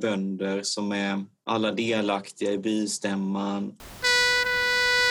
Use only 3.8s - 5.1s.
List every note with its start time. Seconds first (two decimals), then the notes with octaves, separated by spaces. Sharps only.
4.04 B4
4.45 B4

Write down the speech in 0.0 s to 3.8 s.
bönder som är alla delaktiga i bystämman